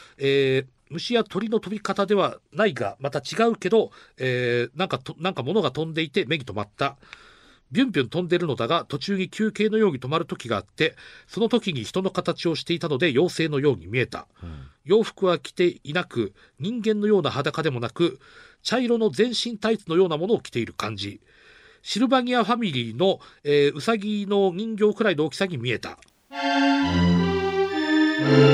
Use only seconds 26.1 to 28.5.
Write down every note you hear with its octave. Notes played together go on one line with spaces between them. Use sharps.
C#4 F5 A5 G6
F2 B5
G4
D#4 A6
C#3 C4 E4 A4 F6 A6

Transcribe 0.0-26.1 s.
えー虫や鳥の飛び方ではないが、また違うけど、えーなんかと、なんか物が飛んでいて目に留まった。ビュンビュン飛んでるのだが、途中に休憩のように止まる時があって、その時に人の形をしていたので妖精のように見えた。洋服は着ていなく、人間のような裸でもなく、茶色の全身タイツのようなものを着ている感じ。シルバニアファミリーの、えーウサギの人形くらいの大きさに見えた。